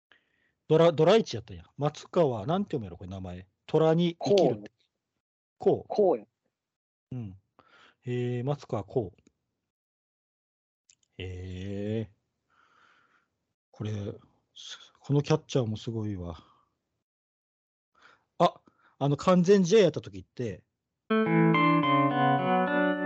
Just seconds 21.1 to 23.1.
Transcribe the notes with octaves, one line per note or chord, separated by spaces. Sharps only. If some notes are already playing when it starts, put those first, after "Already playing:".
Already playing: A3
E3
D4 C6
C#3 C6
B3
F#3
D4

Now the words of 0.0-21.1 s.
ドラ、ドライチやったんや。松川、なんて読むやろ、これ名前。虎に生きる。ここうや。う。うん。へえ、松川こう。へえ。これ、すこのキャッチャーもすごいわ。あ、あの完全試合やった時って、